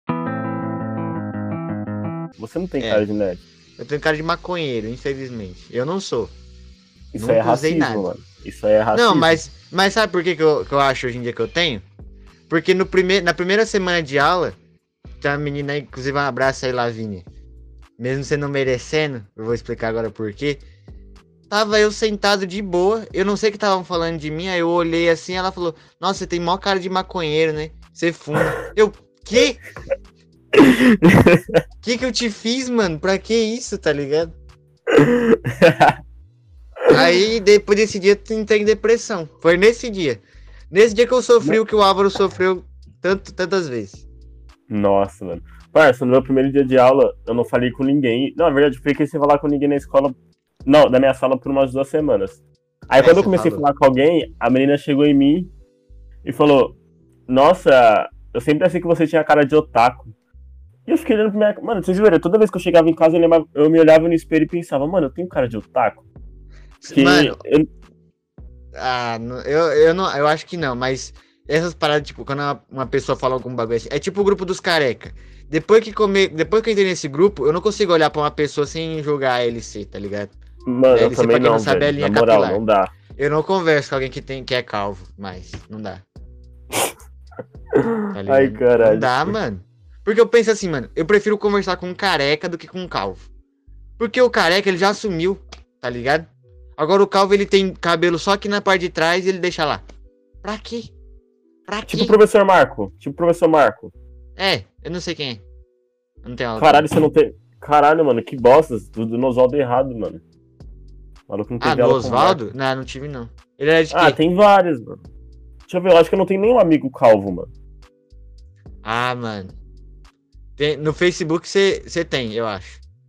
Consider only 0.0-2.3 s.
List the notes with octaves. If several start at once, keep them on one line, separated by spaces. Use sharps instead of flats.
E3 B3
A2 C4
E3
A2
A2
E3
G#2
G#2
E3
G#2
G#2
E3